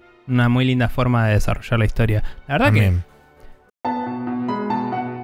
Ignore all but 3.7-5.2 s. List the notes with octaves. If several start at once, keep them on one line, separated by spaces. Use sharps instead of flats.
B3 A5
B2
B2
G#3 B5
B2 A5
B2 F#5